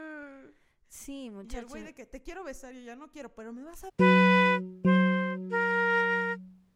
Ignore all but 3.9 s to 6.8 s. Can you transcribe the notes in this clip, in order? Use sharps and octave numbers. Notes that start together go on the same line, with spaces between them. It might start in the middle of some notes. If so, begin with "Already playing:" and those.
F#3 B4
F#3 C5
A#4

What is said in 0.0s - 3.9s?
Sí, Y el muchachos. güey de que te quiero besar y yo ya no quiero, pero me vas a